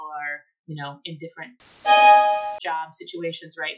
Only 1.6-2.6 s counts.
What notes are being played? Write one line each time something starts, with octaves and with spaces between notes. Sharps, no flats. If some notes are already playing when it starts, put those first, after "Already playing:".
D#5 G#5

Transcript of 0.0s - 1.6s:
are you know in different